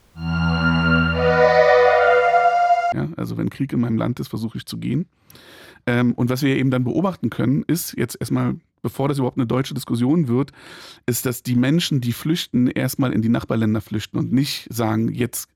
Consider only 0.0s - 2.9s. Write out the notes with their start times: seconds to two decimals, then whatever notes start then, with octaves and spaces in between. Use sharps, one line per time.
0.13 E2 F6
1.09 B4 D5 D#5 F#5
1.74 F5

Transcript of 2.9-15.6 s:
Ja? Also wenn Krieg in meinem Land ist, versuche ich zu gehen. Ähm, und was wir eben dann beobachten können, ist jetzt erstmal bevor das überhaupt eine deutsche Diskussion wird, ist, dass die Menschen, die flüchten, erstmal in die Nachbarländer flüchten und nicht sagen, jetzt